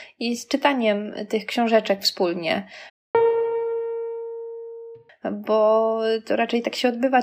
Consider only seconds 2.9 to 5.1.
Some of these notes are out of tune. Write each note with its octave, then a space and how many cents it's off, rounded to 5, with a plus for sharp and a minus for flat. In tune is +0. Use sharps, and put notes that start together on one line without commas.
A#4 -20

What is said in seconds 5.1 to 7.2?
bo to raczej tak się odbywa.